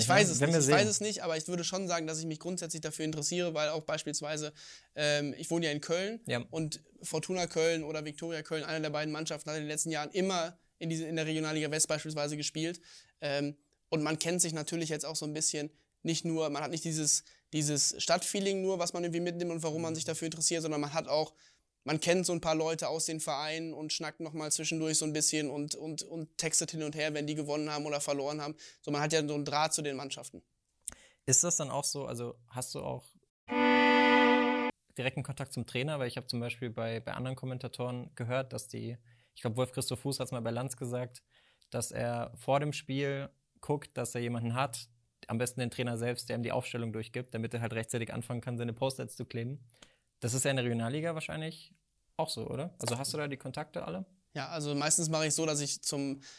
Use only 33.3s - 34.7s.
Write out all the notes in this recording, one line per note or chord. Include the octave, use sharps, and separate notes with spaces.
B3 D4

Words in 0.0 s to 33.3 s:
Ich weiß ne? es Wenn nicht. Ich weiß es nicht, aber ich würde schon sagen, dass ich mich grundsätzlich dafür interessiere, weil auch beispielsweise, ähm, ich wohne ja in Köln ja. und Fortuna Köln oder Viktoria Köln, einer der beiden Mannschaften, hat in den letzten Jahren immer in, diese, in der Regionalliga West beispielsweise gespielt. Ähm, und man kennt sich natürlich jetzt auch so ein bisschen nicht nur, man hat nicht dieses, dieses Stadtfeeling nur, was man irgendwie mitnimmt und warum man sich dafür interessiert, sondern man hat auch man kennt so ein paar Leute aus den Vereinen und schnackt noch mal zwischendurch so ein bisschen und, und, und textet hin und her, wenn die gewonnen haben oder verloren haben. So, man hat ja so einen Draht zu den Mannschaften. Ist das dann auch so, also hast du auch